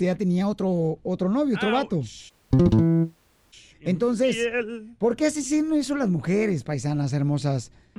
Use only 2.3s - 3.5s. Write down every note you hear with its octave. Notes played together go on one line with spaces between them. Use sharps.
C3
F3
G#2
A2
E3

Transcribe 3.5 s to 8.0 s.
Entonces, ¿por qué hacen eso las mujeres, paisanas hermosas?